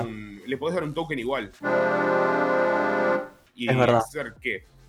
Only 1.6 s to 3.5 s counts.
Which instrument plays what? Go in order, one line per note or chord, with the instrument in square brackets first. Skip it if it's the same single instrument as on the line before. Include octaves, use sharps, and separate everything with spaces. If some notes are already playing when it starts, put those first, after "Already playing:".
[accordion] C3 F3 G3 G#3 D4